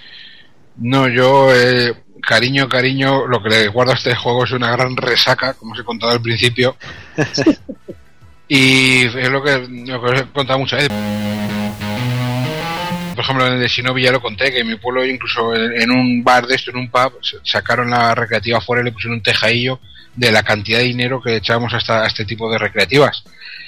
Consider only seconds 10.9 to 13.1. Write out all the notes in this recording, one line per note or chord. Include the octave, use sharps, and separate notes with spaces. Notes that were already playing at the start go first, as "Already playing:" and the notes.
Already playing: G#2
G#2
G#2
B2
D#3
E3
F3
F3